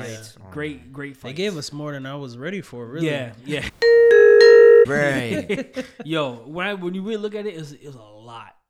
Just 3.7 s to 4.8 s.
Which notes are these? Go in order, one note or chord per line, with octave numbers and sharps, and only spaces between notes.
A#4
G#4
A#4